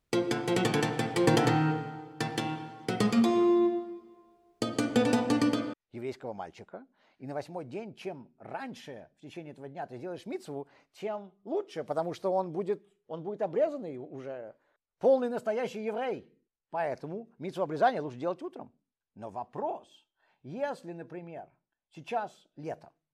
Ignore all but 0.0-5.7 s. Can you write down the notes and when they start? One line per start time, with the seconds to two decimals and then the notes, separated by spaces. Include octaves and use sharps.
0.13 F3
0.31 D3
0.48 F3
0.56 F#3
0.65 D#3
0.74 D3
0.83 D#3
0.99 D#3
1.16 F3
1.27 D#3
1.37 D3
1.47 D#3
2.20 D#3
2.38 D#3
2.88 F#3
3.00 G#3
3.12 A#3
3.24 F4
4.62 D#4
4.78 D4
4.96 B3
5.05 D4
5.13 B3
5.30 D4
5.41 D4
5.53 D#4